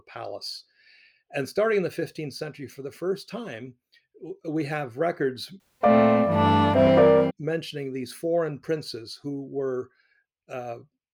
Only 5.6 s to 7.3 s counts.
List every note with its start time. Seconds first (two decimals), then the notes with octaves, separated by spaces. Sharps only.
5.83 A#2 A3 C4 D5 F5
6.29 G2 E3 A3 D4
6.75 E3 G3 C4 C5 E5
6.87 C5
6.97 A#4 D5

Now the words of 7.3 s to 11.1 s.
mentioning these foreign princes who were uh,